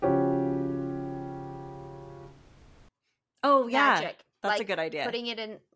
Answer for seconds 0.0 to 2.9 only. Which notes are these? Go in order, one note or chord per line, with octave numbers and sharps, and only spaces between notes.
C#3 F3 C#4 F#4 G4